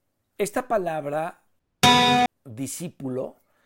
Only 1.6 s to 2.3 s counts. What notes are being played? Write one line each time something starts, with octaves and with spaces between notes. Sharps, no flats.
B3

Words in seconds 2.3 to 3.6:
discípulo